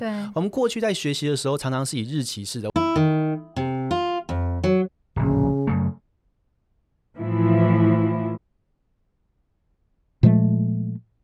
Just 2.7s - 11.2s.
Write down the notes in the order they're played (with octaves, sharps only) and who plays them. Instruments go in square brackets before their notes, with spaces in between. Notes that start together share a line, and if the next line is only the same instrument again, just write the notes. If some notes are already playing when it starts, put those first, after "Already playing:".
[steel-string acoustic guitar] E4
D#3
C3
F4
F2
F#3
[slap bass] D1 A#1 [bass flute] C#3
[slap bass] F#2 C#3 A3
[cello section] A2 E3 F3 E4
[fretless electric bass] A#2 F3 G#3 A3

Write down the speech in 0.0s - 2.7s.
对，我们过去在学习的时候，常常是以日期式的。